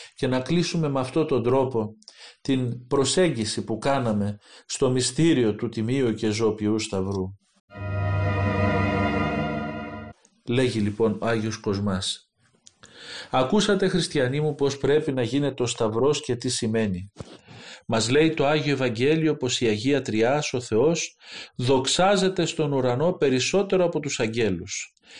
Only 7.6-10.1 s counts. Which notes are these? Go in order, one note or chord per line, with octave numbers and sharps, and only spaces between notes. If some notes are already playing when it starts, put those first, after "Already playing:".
D2 G2 D#3 B4 D#5 F5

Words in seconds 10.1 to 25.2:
Λέγει λοιπόν ο Άγιος Κοσμάς. Ακούσατε χριστιανοί μου πως πρέπει να γίνεται ο Σταυρός και τι σημαίνει. Μας λέει το Άγιο Ευαγγέλιο πως η Αγία Τριάς, ο Θεός, δοξάζεται στον ουρανό περισσότερο από τους αγγέλους.